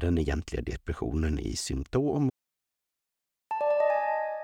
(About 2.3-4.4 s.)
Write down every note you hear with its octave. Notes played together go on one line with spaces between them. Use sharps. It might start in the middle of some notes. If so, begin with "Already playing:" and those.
A5
D5
A5
D#5
G#5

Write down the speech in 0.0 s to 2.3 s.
den egentliga depressionen i symptom